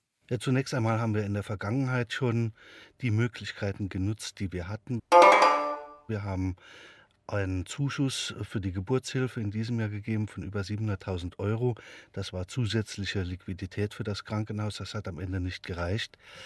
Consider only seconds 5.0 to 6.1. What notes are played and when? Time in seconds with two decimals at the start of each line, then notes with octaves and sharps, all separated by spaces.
5.12 F3
5.22 G3
5.32 G#3
5.42 D3